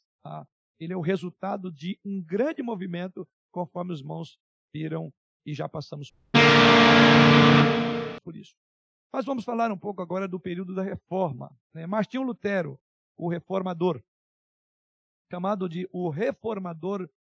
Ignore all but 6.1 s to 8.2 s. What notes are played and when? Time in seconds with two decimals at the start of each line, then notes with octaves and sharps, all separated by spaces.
6.35 D3 A#3